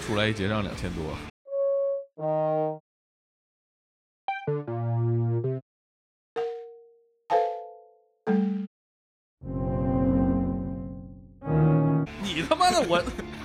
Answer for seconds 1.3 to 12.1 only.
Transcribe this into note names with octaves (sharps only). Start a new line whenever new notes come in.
C#5
D#3
G5
D3
A#2
C3
A#4 F#5
A4 B4 C5 F5 G#5 A5
G3 A3 A4
F#1 B1 C4
D2 A#2 D#3 E3 C#4